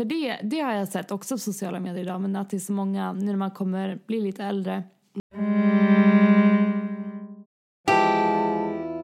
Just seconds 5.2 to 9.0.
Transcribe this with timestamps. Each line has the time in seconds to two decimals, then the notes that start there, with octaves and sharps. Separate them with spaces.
5.36 G3 G#3
7.88 E2 F3 G#3 E4 F4 G4 A5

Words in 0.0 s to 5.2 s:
För det, det har jag sett också på sociala medier idag. Men att det är så många, nu när man kommer bli lite äldre.